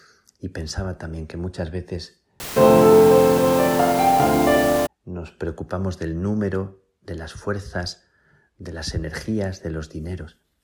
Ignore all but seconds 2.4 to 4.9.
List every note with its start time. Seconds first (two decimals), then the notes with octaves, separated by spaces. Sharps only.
2.56 F1 F2 D3 A3 C5
2.83 A4
3.10 C5
3.38 C5
3.58 D5
3.79 F5
3.99 G5
4.19 D2 D3 F3 C4 F5
4.47 D5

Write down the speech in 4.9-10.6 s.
nos preocupamos del número, de las fuerzas, de las energías, de los dineros.